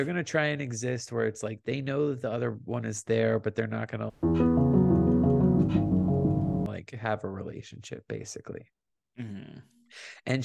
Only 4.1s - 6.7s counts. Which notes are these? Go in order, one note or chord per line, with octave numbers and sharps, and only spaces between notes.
E2
B3
C#3
F#3
E2
B3
C#3
F#3
G#1
G#1
F#2
C#3
G#1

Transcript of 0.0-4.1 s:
gonna try and exist where it's like they know that the other one is there, but they're not gonna